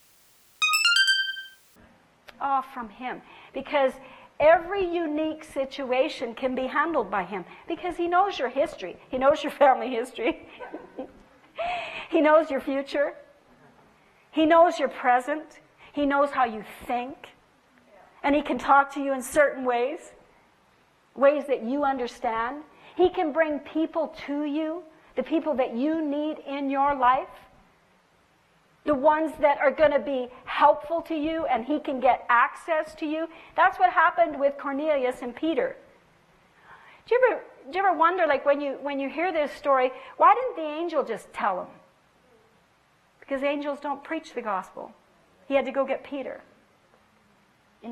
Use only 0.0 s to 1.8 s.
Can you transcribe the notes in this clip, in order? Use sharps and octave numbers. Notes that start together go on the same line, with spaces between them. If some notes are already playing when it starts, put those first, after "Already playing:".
D#6
E7
F6
G6
G6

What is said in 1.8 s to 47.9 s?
Oh, from him. Because every unique situation can be handled by him because he knows your history. He knows your family history. he knows your future. He knows your present. He knows how you think. And he can talk to you in certain ways, ways that you understand. He can bring people to you, the people that you need in your life the ones that are going to be helpful to you and he can get access to you. That's what happened with Cornelius and Peter. Do you ever, do you ever wonder, like when you, when you hear this story, why didn't the angel just tell him? Because angels don't preach the gospel. He had to go get Peter. And